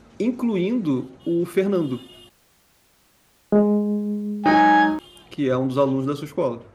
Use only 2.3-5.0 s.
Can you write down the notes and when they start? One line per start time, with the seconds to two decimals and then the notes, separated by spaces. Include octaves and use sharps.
3.52 G#3
4.46 F#3 D#4 G#5